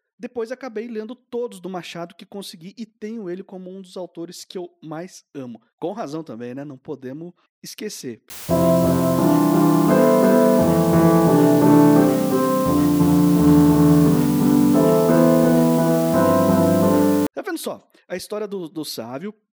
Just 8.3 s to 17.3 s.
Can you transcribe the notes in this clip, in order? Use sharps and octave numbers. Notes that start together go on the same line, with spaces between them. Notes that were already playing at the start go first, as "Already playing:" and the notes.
F2 C3 F3 C4 E4
F2 C3 F3 C4 E4
E3 G3 D4 F4
E3 G3 D4 F4
G3 B3 E4 A4 C5
G3 B3 E4 A4 C5
F2 E3 A3
F2 E3 A3
C3 E3 A3 D4 G4
C3 E3 A3 D4 G4
G3 C4 G4 C5
G3 C4 G4 C5
F2 D3 F3
F2 D3 F3
E2 D3 A3
E2 D3 A3
D3 G3 B3
D3 G3 B3
E3 B3 E4 A4 C5
E3 B3 E4 A4 C5
E3 B3 E4 B4
E3 B3 E4 B4
G2 F3 C4 E4 B4
G2 F3 C4 E4 B4
G3 D4 A4 C5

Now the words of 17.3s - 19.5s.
Tá vendo só? A história do, do Sávio,